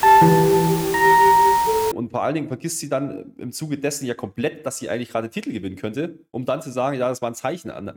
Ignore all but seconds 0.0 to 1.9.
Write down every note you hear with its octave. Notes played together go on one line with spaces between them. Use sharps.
G4 A5
E3
A#5
A4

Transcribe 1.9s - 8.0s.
Und vor allen Dingen vergisst sie dann im Zuge dessen ja komplett, dass sie eigentlich gerade Titel gewinnen könnte, um dann zu sagen, ja, das war ein Zeichen an.